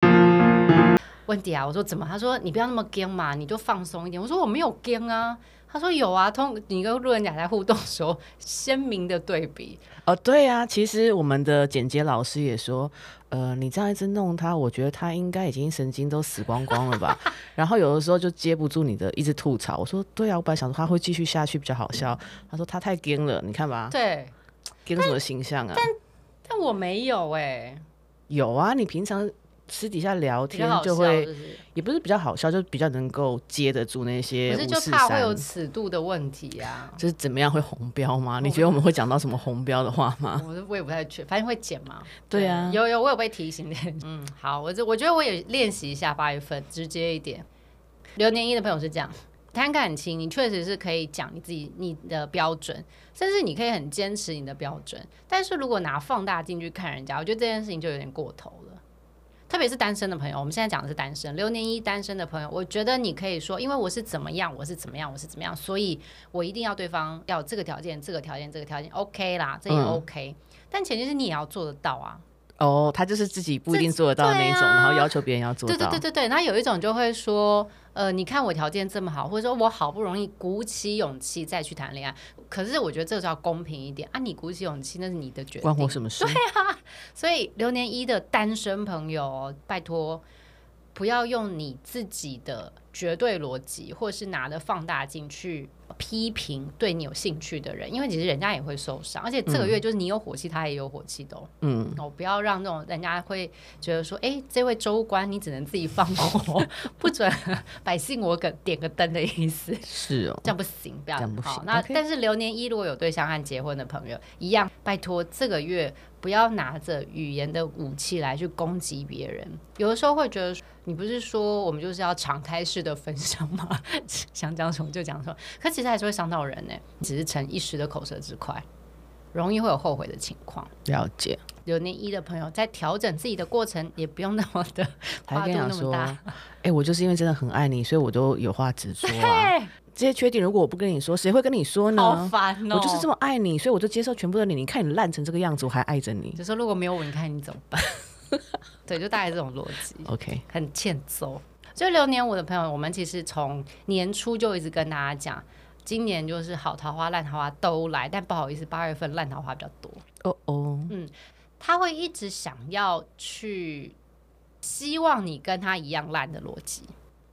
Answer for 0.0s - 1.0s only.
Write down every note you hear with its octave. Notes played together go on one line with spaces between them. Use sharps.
A#2 F3
A#2
E3
A#2 F3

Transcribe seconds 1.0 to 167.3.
问题啊，我说怎么？他说你不要那么僵嘛，你就放松一点。我说我没有僵啊。他说有啊，通你跟路人甲在互动的时候，鲜明的对比。哦，对啊，其实我们的剪接老师也说，呃，你这样一直弄他，我觉得他应该已经神经都死光光了吧。然后有的时候就接不住你的一直吐槽。我说对啊，我本来想说他会继续下去比较好笑。他说他太癫了，你看吧。对，癫什么形象啊？但但，但我没有哎、欸。有啊，你平常。私底下聊天就会，是是也不是比较好笑，就比较能够接得住那些。可是就怕会有尺度的问题啊。就是怎么样会红标吗？你觉得我们会讲到什么红标的话吗？我 我也不太确，反正会剪嘛。对啊，有有我有被提醒的。嗯，好，我这我觉得我也练习一下八月份直接一点。流年一的朋友是这样，谈感情你确实是可以讲你自己你的标准，甚至你可以很坚持你的标准。但是如果拿放大镜去看人家，我觉得这件事情就有点过头了。特别是单身的朋友，我们现在讲的是单身，流年一单身的朋友，我觉得你可以说，因为我是怎么样，我是怎么样，我是怎么样，所以 我一定要对方要这个条件，这个条件，这个条件，OK 啦，这也 OK，嗯，但前提是你也要做得到啊。哦，他就是自己不一定做得到的那一种，啊，然后要求别人要做到。对对对对对，那有一种就会说，呃，你看我条件这么好，或者说我好不容易鼓起勇气再去谈恋爱，可是我觉得这个就要公平一点啊，你鼓起勇气那是你的决定，关我什么事？对啊，所以流年一的单身朋友，拜托不要用你自己的绝对逻辑，或是拿着放大镜去。批评对你有兴趣的人，因为其实人家也会受伤，而且这个月就是你有火气，嗯、他也有火气的。嗯，我、哦、不要让那种人家会觉得说，哎，这位州官你只能自己放火，不准百姓我给点个灯的意思。是哦，这样不行，不要这样不行。好，那但是流年一如果有对象和结婚的朋友一样，拜托这个月不要拿着语言的武器来去攻击别人。有的时候会觉得，你不是说我们就是要敞开式的分享吗？想讲什么就讲什么，可其实还是会伤到人呢，只是逞一时的口舌之快，容易会有后悔的情况。了解，有年一的朋友在调整自己的过程，也不用那么的跨度那么大。哎、欸，我就是因为真的很爱你，所以我都有话直说啊。这些缺点如果我不跟你说，谁会跟你说呢？好烦哦！我就是这么爱你，所以我就接受全部的你。你看你烂成这个样子，我还爱着你。就说如果没有我，你看你怎么办？对，就大概这种逻辑。OK，很欠揍。就流年五的朋友，我们其实从年初就一直跟大家讲。今年就是好桃花、烂桃花都来，但不好意思，八月份烂桃花比较多。哦哦，嗯，他会一直想要去，希望你跟他一样烂的逻辑。